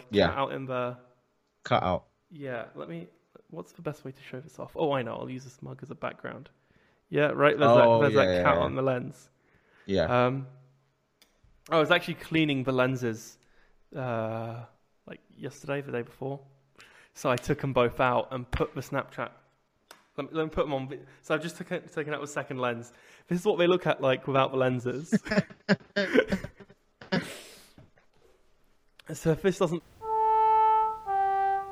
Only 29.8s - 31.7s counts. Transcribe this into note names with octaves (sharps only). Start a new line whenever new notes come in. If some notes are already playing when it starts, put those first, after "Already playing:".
A4
G4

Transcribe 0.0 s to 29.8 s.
a cat Yeah. out in the. Cut out. Yeah, let me. What's the best way to show this off? Oh, I know. I'll use this mug as a background. Yeah, right. There's Oh, that. There's yeah, that yeah, cat yeah. on the lens. Yeah. Um, I was actually cleaning the lenses, uh, like yesterday, the day before. So I took them both out and put the Snapchat. Let me, let me put them on. So I've just taken, taken out the second lens. This is what they look at like without the lenses. so if this doesn't